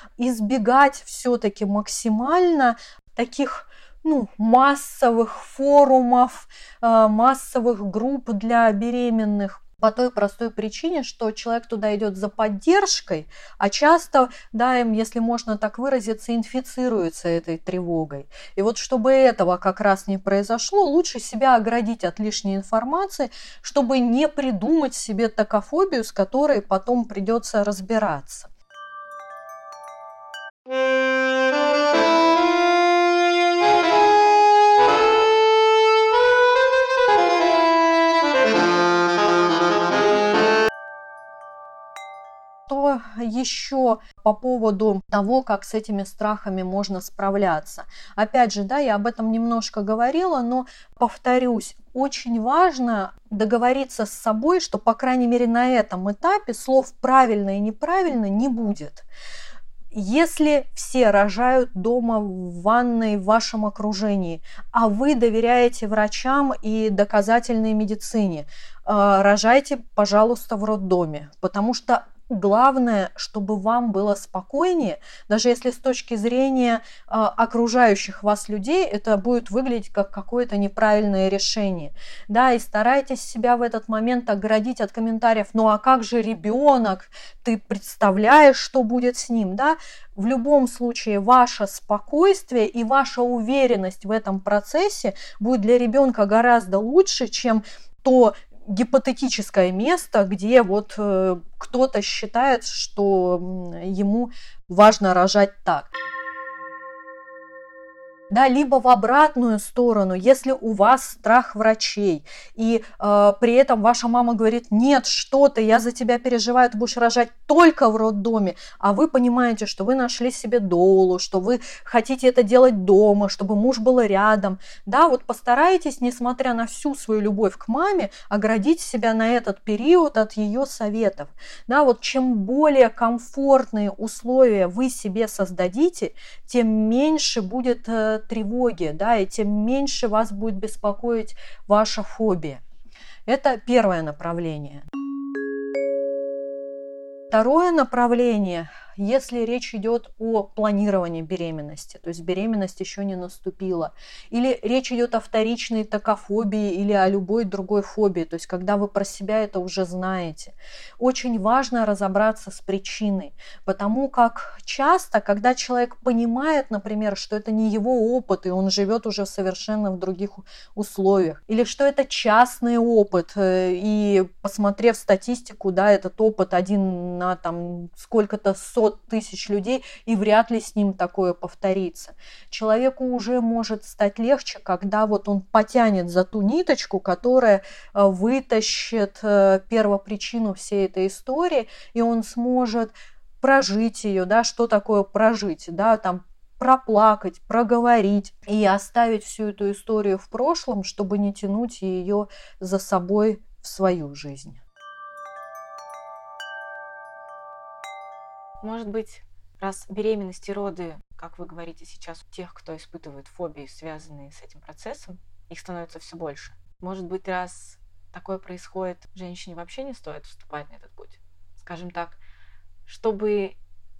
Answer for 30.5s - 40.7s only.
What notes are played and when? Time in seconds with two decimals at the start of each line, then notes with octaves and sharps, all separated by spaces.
30.68 C4
31.52 D4
31.73 D4
31.93 A3 C4 E4
32.36 F4
33.62 G#4
33.73 F4
33.83 E4
33.93 G#4
34.79 B4
34.87 D4 F4 A4
36.13 B4
36.55 C5
36.71 C5
36.89 C5
36.97 B4
37.08 G#4
37.18 F4
37.29 F4
37.40 E4
38.12 E4
38.23 D4
38.34 C4
38.44 A3
38.54 D3 F3
39.07 F3
39.17 G#3
39.28 F3
39.49 E3
39.59 F3
39.70 G#3
39.80 F3
39.91 C3 F3 G#3
40.33 D3 F3 A3